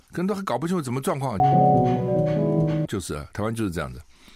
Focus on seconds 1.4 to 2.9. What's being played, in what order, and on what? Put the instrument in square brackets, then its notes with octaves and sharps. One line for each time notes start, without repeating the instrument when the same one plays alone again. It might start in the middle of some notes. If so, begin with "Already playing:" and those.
Already playing: [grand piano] C#3 [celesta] D#5 F#5
[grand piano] F3 G#3 C4 [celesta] C#5
[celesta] D5
[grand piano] B2
F#3 B3
[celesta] D5
[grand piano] D#3 [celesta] C#5
[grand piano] G#3 B3 E4
D#3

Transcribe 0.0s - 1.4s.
可能都还搞不清楚什么状况。